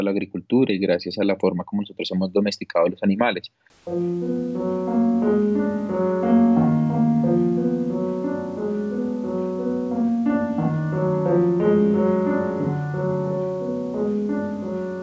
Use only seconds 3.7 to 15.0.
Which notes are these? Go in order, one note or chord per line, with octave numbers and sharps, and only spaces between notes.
F3
B3
F#3
A#3
G#3
D4
F#3
A#3
D#3
A#3
F3
B3
F#3
D4
G#3
B3
F#3
B3
A#3
D4
D#3
F#3
F3
G#3
F#3
D4
D3
F#3
F#3
B3
G#3
D4
F#3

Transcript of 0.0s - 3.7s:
a la agricultura y gracias a la forma como nosotros hemos domesticado los animales.